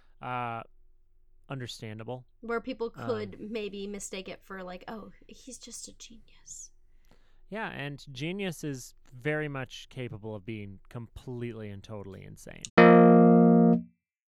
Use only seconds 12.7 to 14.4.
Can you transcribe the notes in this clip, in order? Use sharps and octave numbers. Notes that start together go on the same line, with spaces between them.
F3 A#3 D#5